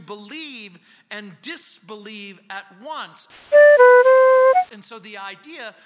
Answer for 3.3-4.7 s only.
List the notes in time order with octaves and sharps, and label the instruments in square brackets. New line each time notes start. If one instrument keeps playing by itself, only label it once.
[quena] D5
B4
C5
F#5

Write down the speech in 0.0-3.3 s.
believe and disbelieve at once.